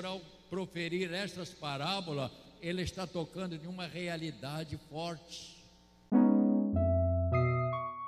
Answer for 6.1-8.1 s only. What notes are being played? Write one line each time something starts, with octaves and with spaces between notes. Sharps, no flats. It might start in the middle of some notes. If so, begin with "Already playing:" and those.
G#3 B3 C#4 D#4
F2 E5
B2 E5 D#6 C7
C#6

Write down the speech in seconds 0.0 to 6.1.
ao proferir estas parábolas, ele está tocando em uma realidade forte.